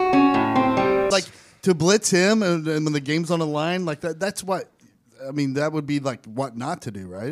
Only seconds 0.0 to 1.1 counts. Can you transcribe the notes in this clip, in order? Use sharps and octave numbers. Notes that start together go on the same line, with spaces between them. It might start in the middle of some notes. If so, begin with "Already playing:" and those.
Already playing: F#4
C#4
A2
C4
G3